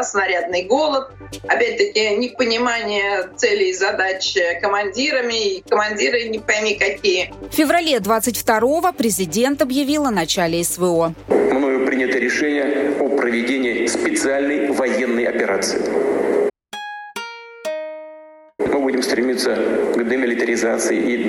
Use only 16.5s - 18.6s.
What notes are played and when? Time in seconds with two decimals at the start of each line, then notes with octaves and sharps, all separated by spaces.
16.73 G#5
17.16 A#4
17.65 D#4